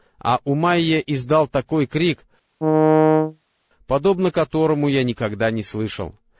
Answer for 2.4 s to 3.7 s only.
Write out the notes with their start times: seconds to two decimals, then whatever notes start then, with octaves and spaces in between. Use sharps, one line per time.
2.62 D#3